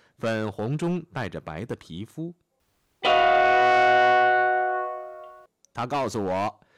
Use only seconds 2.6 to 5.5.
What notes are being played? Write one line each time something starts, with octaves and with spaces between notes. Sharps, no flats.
F#4 B4 D#5 F5